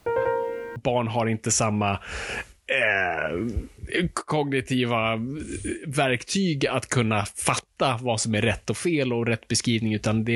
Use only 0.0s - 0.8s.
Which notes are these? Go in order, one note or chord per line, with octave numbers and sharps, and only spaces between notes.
A#4
C5
A#4